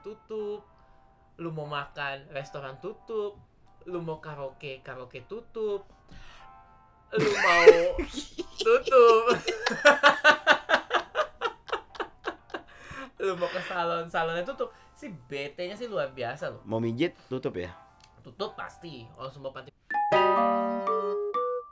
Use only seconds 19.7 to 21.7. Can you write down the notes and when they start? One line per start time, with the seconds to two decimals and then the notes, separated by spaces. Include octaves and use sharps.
19.90 G#5 A6
20.12 G3 F#4 D#5 G#6 B6 F7
20.36 A#3 D5 F5 D6
20.87 A4 D6
21.02 G#4
21.34 B4 D6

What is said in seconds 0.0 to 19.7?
tutup. Lu mau makan, restoran tutup. Lu mau karaoke, karaoke tutup. Lu mau tutup. lu mau ke salon, salonnya tutup. Si BT-nya sih luar biasa loh. mau mijit tutup ya Tutup pasti. Orang semua panti